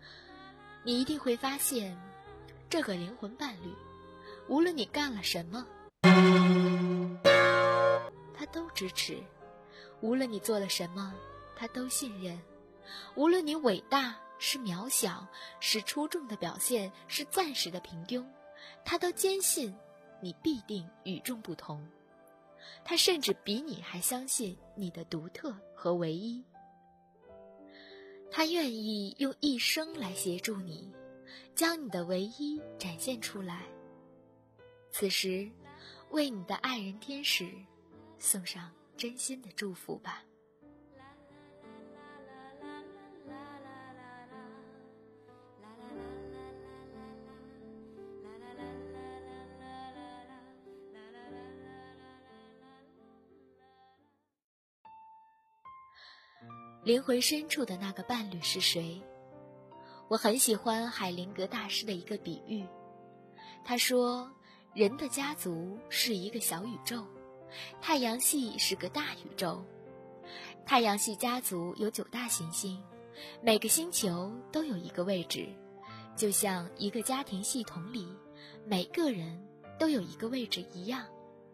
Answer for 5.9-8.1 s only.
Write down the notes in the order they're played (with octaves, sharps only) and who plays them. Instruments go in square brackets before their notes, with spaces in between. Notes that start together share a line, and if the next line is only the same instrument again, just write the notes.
[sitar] F3
A#2 C#5